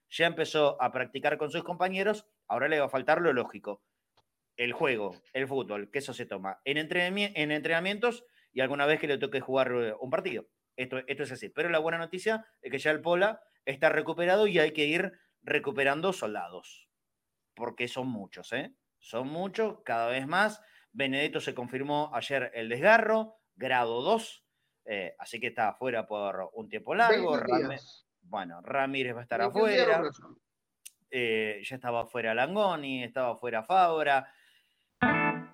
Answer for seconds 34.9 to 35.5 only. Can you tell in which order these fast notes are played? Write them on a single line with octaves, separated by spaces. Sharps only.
B3 A3 D4 E3 A4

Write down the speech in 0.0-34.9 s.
Ya empezó a practicar con sus compañeros, ahora le va a faltar lo lógico, el juego, el fútbol, que eso se toma en, entrenami- en entrenamientos y alguna vez que le toque jugar eh, un partido. Esto, esto es así. Pero la buena noticia es que ya el Pola está recuperado y hay que ir recuperando soldados, porque son muchos, ¿eh? Son muchos, cada vez más. Benedetto se confirmó ayer el desgarro, grado 2, eh, así que está afuera por un tiempo largo. 21 Rame- días. Bueno, Ramírez va a estar 21 días de afuera. Eh, ya estaba afuera Langoni, estaba afuera Fabra.